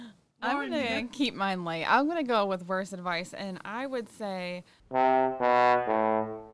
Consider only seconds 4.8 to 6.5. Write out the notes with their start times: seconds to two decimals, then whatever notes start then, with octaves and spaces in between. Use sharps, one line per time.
4.93 C3
5.40 B2
5.87 A2